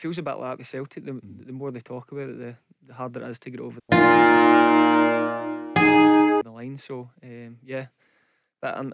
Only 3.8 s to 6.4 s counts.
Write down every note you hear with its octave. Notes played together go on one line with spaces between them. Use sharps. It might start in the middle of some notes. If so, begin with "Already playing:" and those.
A#2 D#4 F4
D#4 G#4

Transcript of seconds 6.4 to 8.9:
the line. So um, yeah, but I'm